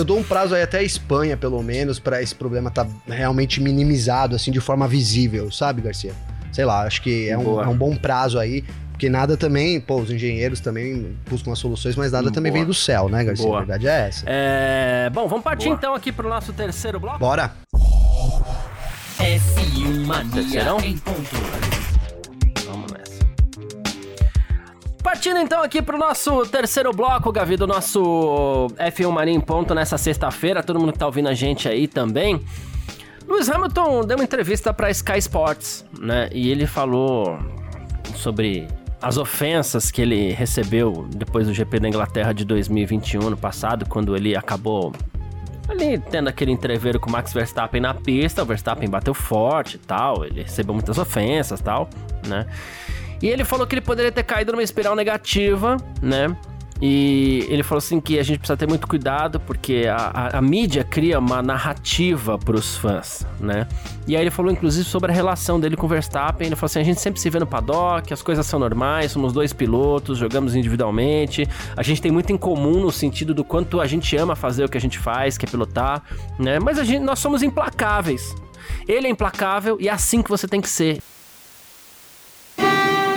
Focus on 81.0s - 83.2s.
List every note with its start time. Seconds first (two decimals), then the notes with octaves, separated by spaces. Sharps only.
82.59 G4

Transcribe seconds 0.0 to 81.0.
Eu dou um prazo aí até a Espanha, pelo menos, pra esse problema tá realmente minimizado, assim, de forma visível, sabe, Garcia? Sei lá, acho que é um, é um bom prazo aí, porque nada também, pô, os engenheiros também buscam as soluções, mas nada também Boa. vem do céu, né, Garcia? Boa. A verdade é essa. É, bom, vamos partir Boa. então aqui pro nosso terceiro bloco. Bora! F1 Mania Terceirão? em ponto. Partindo então aqui pro nosso terceiro bloco, Gavi, do nosso F1 Mania em ponto nessa sexta-feira. Todo mundo que tá ouvindo a gente aí também. Lewis Hamilton deu uma entrevista pra Sky Sports, né? E ele falou sobre as ofensas que ele recebeu depois do GP da Inglaterra de 2021, no passado, quando ele acabou ali tendo aquele entreveiro com o Max Verstappen na pista, o Verstappen bateu forte e tal, ele recebeu muitas ofensas e tal, né? E ele falou que ele poderia ter caído numa espiral negativa, né? E ele falou assim que a gente precisa ter muito cuidado porque a, a- a mídia cria uma narrativa pros fãs, né? E aí ele falou inclusive sobre a relação dele com o Verstappen. Ele falou assim: a gente sempre se vê no paddock, as coisas são normais, somos dois pilotos, jogamos individualmente, a gente tem muito em comum no sentido do quanto a gente ama fazer o que a gente faz, que é pilotar, né? Mas a gente, nós somos implacáveis. Ele é implacável e é assim que você tem que ser.